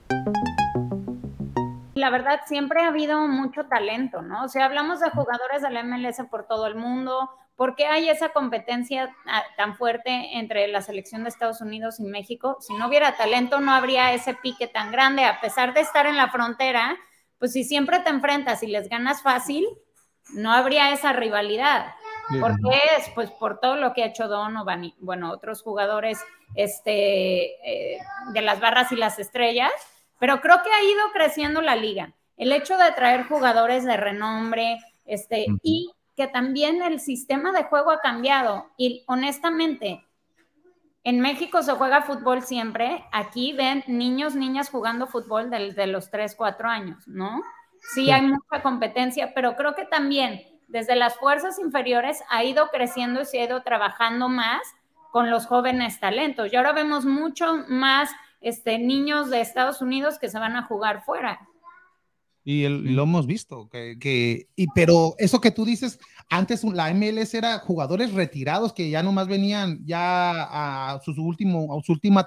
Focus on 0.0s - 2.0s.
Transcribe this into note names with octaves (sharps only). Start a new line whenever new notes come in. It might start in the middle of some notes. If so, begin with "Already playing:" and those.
C3 G5
G#3
G#5
E2 A5
C#2 G#5
B2
G3
B2
C#2
C#2
B2 A#5